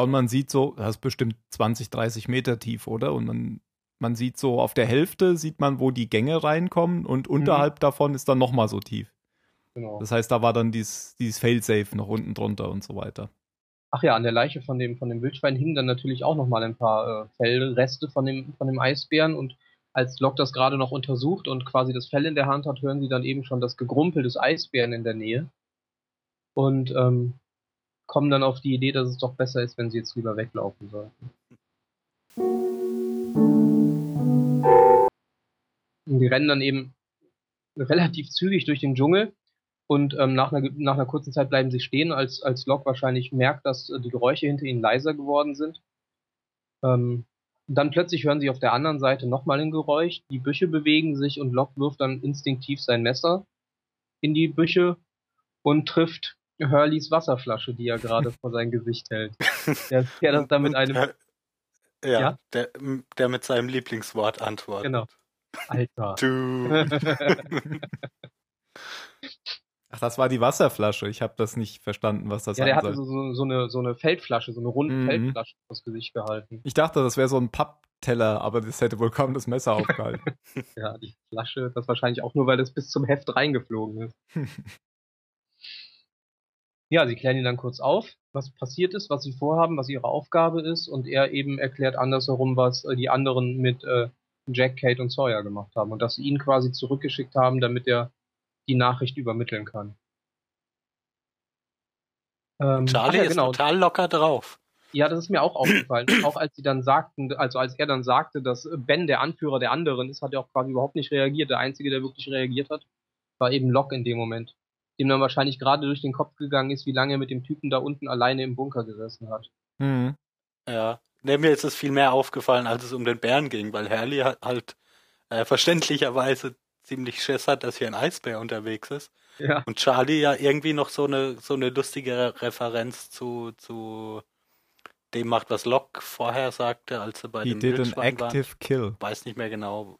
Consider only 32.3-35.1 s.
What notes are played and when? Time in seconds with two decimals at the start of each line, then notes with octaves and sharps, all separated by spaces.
32.37 A#3 F#4
33.35 D#3 A3 D4
34.16 D3 B3
34.63 F#4 G4 A#4 B4 G5 A5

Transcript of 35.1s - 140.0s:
Und die rennen dann eben relativ zügig durch den Dschungel und ähm, nach, einer, nach einer kurzen Zeit bleiben sie stehen, als, als Locke wahrscheinlich merkt, dass äh, die Geräusche hinter ihnen leiser geworden sind. Ähm, dann plötzlich hören sie auf der anderen Seite nochmal ein Geräusch, die Büsche bewegen sich und Locke wirft dann instinktiv sein Messer in die Büsche und trifft Hurleys Wasserflasche, die er gerade vor sein Gesicht hält. Der, der das dann mit einem... Ja, ja, Der, der mit seinem Lieblingswort antwortet. Genau. Alter. Du. Ach, das war die Wasserflasche. Ich habe das nicht verstanden, was das Ja, der hatte so, so, eine, so eine Feldflasche, so eine runde mhm. Feldflasche vors Gesicht gehalten. Ich dachte, das wäre so ein Pappteller, aber das hätte wohl kaum das Messer aufgehalten. ja, die Flasche, das wahrscheinlich auch nur, weil das bis zum Heft reingeflogen ist. ja, sie klären ihn dann kurz auf, was passiert ist, was sie vorhaben, was ihre Aufgabe ist und er eben erklärt andersherum, was äh, die anderen mit äh, Jack, Kate und Sawyer gemacht haben und dass sie ihn quasi zurückgeschickt haben, damit er die Nachricht übermitteln kann. Ähm, Charlie ja, genau. ist total locker drauf. Ja, das ist mir auch aufgefallen. auch als sie dann sagten, also als er dann sagte, dass Ben der Anführer der anderen ist, hat er auch quasi überhaupt nicht reagiert. Der Einzige, der wirklich reagiert hat, war eben Locke in dem Moment. Dem dann wahrscheinlich gerade durch den Kopf gegangen ist, wie lange er mit dem Typen da unten alleine im Bunker gesessen hat. Mhm. Ja, nee, mir ist es viel mehr aufgefallen, als es um den Bären ging, weil Harley halt äh, verständlicherweise ziemlich Schiss hat, dass hier ein Eisbär unterwegs ist. Ja. Und Charlie ja irgendwie noch so eine so eine lustige Referenz zu zu dem macht, was Locke vorher sagte, als er bei He dem did an active war. kill. Weiß nicht mehr genau,